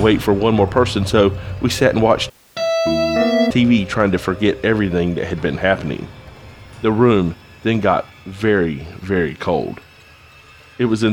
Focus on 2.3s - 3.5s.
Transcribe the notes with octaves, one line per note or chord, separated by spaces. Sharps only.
E5
D#2 E4
A#3 B3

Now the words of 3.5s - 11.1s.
TV trying to forget everything that had been happening. The room then got very, very cold. It was in